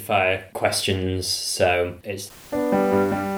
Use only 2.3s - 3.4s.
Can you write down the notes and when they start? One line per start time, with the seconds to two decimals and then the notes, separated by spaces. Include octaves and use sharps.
2.52 B3 D4
2.72 G3
2.92 G2
3.12 G3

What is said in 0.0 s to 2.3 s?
fire questions. So it's